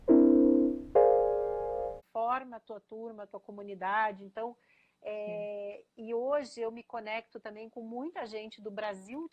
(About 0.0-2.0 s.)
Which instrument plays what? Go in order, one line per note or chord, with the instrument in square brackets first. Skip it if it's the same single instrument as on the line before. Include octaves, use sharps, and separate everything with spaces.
[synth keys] C4 D4 E4 A#4 C5
G#4 A#4 C5 D5 F5 G#5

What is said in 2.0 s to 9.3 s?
forma a tua turma, a tua comunidade. Então, é, e hoje eu me conecto também com muita gente do Brasil